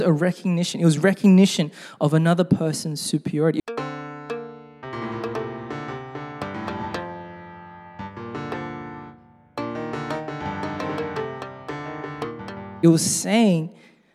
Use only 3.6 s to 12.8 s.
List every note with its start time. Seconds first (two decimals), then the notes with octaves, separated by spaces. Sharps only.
3.68 A#3
3.77 D3 C4
4.30 A#3
4.83 C3
4.93 A#2
5.02 A2
5.12 A#2
5.24 A#3
5.35 C3 A3
5.70 D3
5.88 C3
6.15 D3
6.41 G2 G3
6.54 A2
6.67 F2 G3
6.81 G2
6.94 F2 F3
7.99 G2
8.17 A#2
8.35 D3
8.52 D3 F3
9.58 A#2 D4
9.75 D#3
9.93 D3
10.10 D#3 D#4
10.28 D3
10.41 F2
10.46 G2
10.63 D3 D#4
10.79 D#3 C4
10.89 D3
10.98 A#3
11.16 C3 A3
11.42 G3
11.68 D3 F3
11.86 D#3
12.04 D3
12.21 A#2 D#3
12.39 G2
12.48 G3
12.57 G2